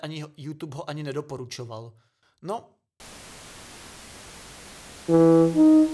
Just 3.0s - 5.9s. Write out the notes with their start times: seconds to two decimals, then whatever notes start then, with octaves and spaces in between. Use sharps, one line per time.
5.09 E3
5.56 D#4